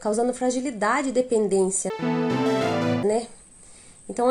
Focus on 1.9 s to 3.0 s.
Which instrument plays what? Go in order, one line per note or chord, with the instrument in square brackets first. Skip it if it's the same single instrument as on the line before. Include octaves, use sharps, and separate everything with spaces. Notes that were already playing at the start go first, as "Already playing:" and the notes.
Already playing: [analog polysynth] A4
E3 B3
C3 G3 C4 A4
E5
A2 E3 B3 F5
D5
B4